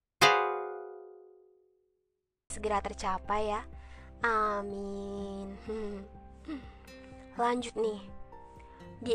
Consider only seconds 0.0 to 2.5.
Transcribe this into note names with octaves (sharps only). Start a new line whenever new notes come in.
F#4 G#4 B4 C5 D5 F5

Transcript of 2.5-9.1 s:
segera tercapai ya. Amin. Hmm. Lanjut nih di